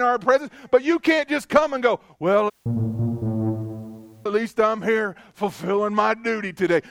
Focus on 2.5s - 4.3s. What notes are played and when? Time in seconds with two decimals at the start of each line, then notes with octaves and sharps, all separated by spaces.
2.66 A#2
2.76 A2
2.99 A#2
3.22 A2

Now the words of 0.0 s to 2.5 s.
our presence, but you can't just come and go, well,